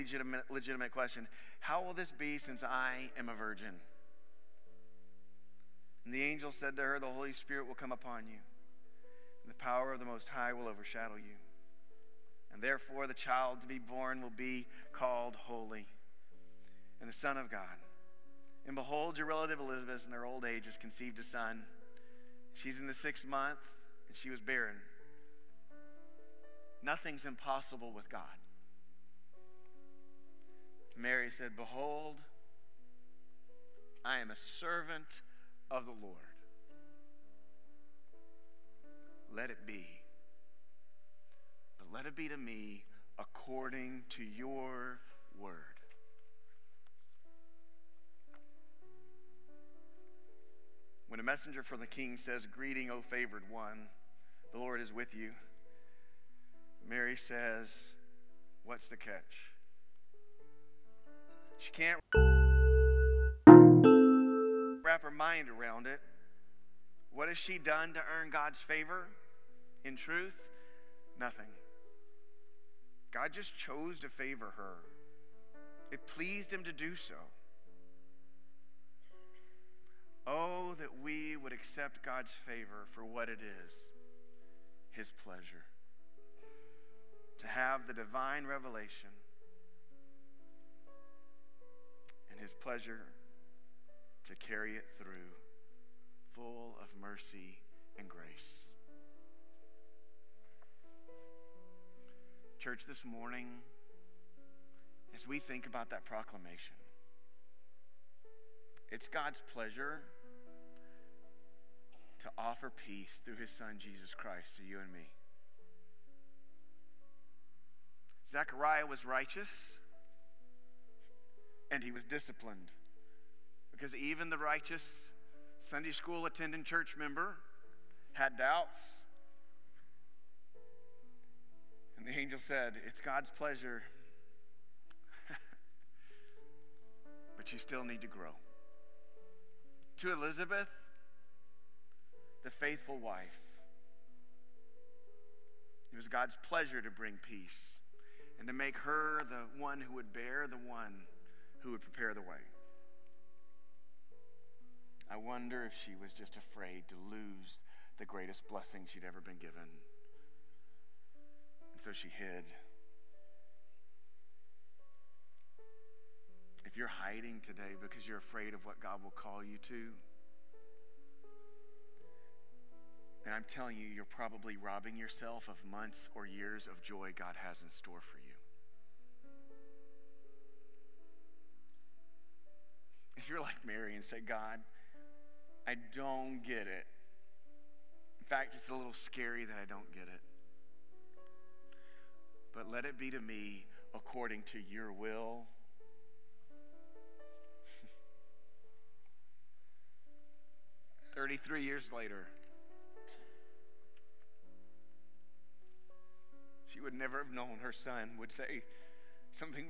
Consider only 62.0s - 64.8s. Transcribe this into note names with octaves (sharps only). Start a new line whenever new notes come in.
C2 A4 F#6
B2 E3 D#4 F4
C4 A4 E6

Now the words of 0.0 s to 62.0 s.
legitimate, legitimate question How will this be since I am a virgin? And the angel said to her, The Holy Spirit will come upon you, and the power of the Most High will overshadow you. And therefore, the child to be born will be called Holy, and the Son of God. And behold, your relative Elizabeth in her old age has conceived a son. She's in the sixth month, and she was barren. Nothing's impossible with God. Mary said, Behold, I am a servant of the Lord. Let it be. Let it be to me according to your word. When a messenger from the king says, Greeting, O favored one, the Lord is with you, Mary says, What's the catch? She can't